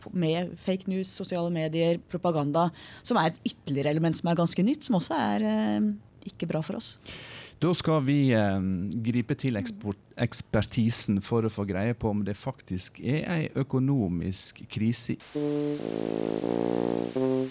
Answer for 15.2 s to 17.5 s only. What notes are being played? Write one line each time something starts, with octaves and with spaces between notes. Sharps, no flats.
D3
A1
A#1
C3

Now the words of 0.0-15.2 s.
med fake news, sosiale medier, propaganda, som er et ytterligere element som er ganske nytt, som også er eh, ikke bra for oss. Da skal vi eh, gripe til ekspertisen for å få greie på om det faktisk er ei økonomisk krise